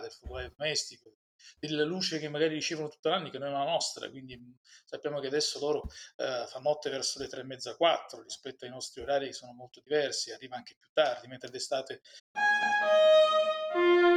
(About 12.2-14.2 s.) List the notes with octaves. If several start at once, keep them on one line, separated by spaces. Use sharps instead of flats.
G#5
D#5
F4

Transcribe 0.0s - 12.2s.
del focolare domestico, della luce che magari ricevono tutto l'anno, che non è la nostra, quindi mm, sappiamo che adesso loro uh, fa notte verso le tre e mezza, quattro, rispetto ai nostri orari che sono molto diversi, arriva anche più tardi, mentre d'estate